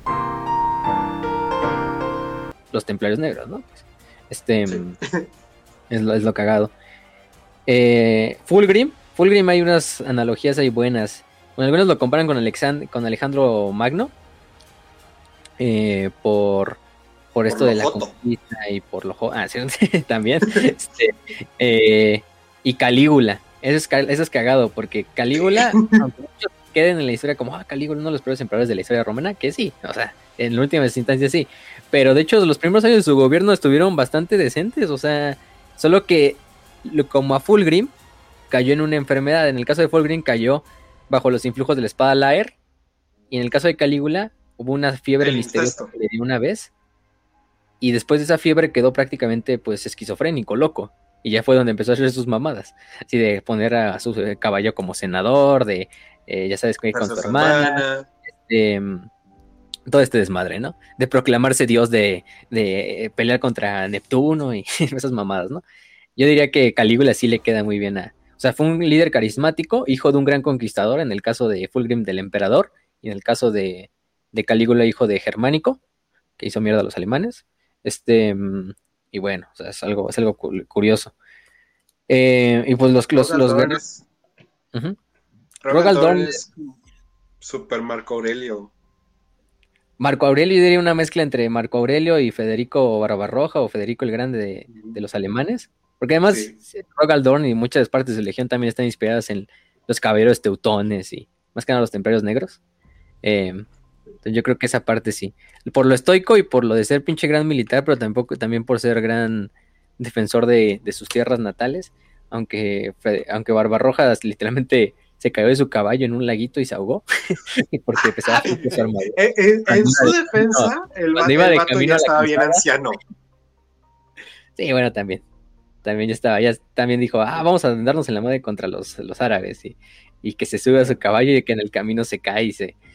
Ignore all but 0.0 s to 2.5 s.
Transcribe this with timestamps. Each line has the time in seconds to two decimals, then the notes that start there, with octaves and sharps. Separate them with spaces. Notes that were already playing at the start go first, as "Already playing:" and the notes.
0.06 C3 E3 A#3 C6
0.46 A#5
0.84 G2 E3 A#3 D4 A5
1.23 A#4
1.51 C5
1.62 C3 E3 A#3 D4 A#4
2.01 C5